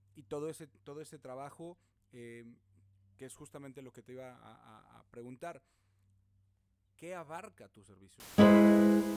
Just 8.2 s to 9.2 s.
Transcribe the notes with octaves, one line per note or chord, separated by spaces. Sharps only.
G#3 E4 B4 C5